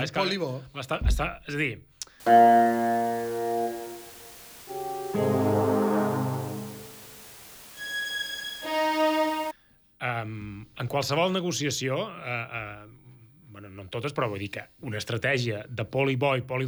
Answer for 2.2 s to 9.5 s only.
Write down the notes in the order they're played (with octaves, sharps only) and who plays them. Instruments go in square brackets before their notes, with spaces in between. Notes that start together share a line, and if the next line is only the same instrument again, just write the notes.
[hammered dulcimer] A#2
[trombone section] C#3 F#4 G4
[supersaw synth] G#2 C3 [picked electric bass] G#3 [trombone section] A4
[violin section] G#6
D#4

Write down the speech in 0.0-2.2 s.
Clar, és que l'està- està, és a dir,